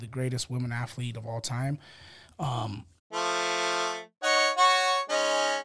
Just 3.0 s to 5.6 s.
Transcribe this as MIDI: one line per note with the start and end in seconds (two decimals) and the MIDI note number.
3.13 4.01 53
3.13 4.01 57
4.23 4.49 63
4.23 4.49 73
4.23 4.49 78
4.58 4.99 66
4.58 4.99 73
4.58 4.99 85
5.10 5.59 56
5.10 5.59 61
5.10 5.59 63